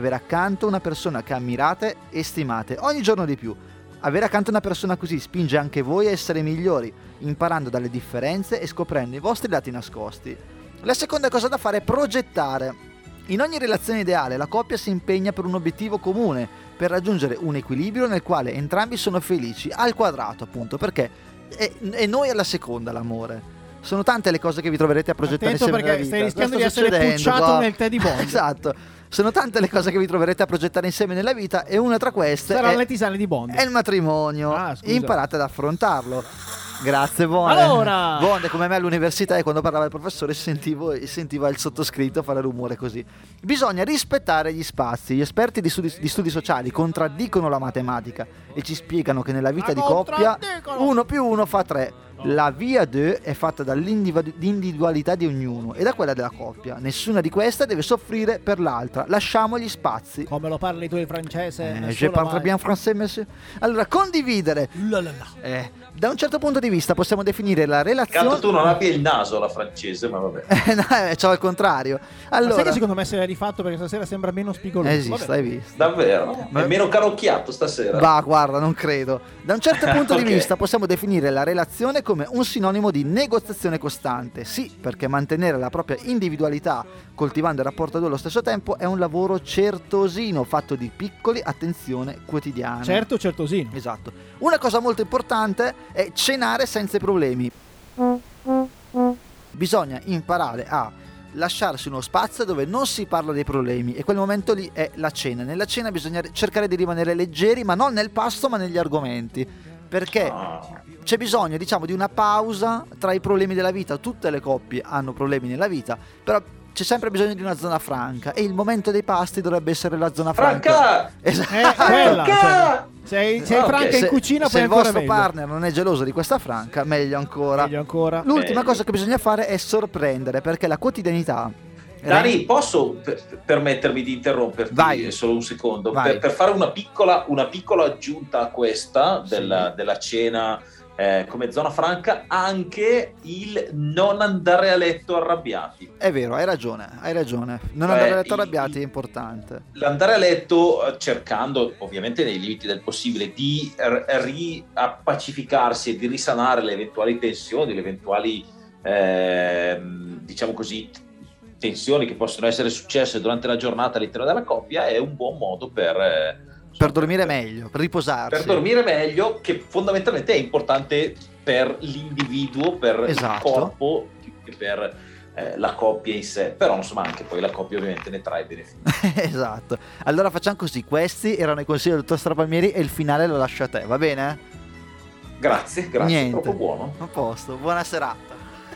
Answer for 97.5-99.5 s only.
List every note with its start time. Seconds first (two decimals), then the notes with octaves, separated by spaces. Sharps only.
97.99 B3
98.47 C4
98.95 B3